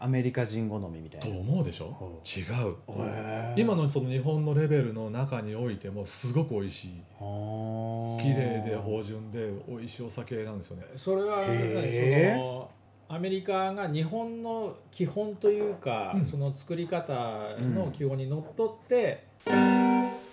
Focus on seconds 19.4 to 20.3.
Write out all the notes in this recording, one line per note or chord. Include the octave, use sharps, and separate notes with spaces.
G3 B3 A#4